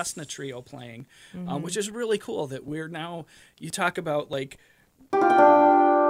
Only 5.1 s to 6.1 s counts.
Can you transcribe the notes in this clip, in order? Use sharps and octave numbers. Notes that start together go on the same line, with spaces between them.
G4
F4
G5
D4